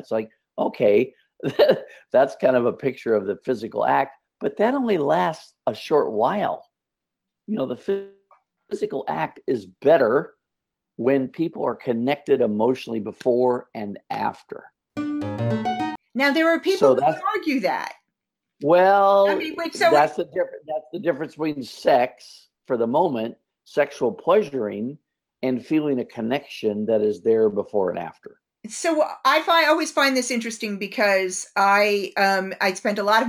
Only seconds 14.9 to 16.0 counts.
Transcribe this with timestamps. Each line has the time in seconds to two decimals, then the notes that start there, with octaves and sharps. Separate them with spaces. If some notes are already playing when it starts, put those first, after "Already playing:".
14.97 D4
15.21 G#2
15.38 A#2
15.50 A3
15.65 F#5
15.79 D#4